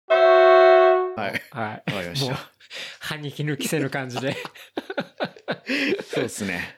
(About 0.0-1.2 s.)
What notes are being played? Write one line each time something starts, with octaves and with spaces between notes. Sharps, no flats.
F#4 C5 C#5 E5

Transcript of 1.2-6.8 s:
はいはい。わかりましたもう、歯に気抜きせぬ感じでそうですね。